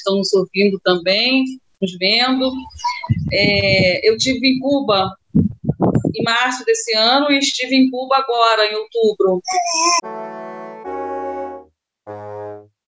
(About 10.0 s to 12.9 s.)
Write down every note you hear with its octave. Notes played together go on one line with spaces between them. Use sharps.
E3 F#3 A3
D#2 C#4 F#4
G#2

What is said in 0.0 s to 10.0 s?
estão nos ouvindo também, nos vendo. É, eu tive em Cuba em março desse ano e estive em Cuba agora, em outubro.